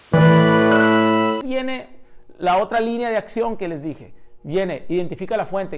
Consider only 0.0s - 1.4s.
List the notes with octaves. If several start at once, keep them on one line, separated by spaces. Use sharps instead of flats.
A2 E3 B4 D5 B5
B5 E6 F#6